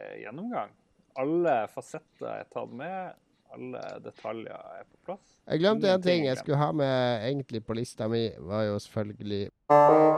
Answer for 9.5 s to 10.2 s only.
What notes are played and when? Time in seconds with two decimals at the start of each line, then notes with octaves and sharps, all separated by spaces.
9.70 D3
9.89 D#3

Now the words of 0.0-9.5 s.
gjennomgang. Alle fasetter er tatt med. Alle detaljer er på plass. Jeg glemte en ting jeg skulle ha med egentlig på lista mi, var jo selvfølgelig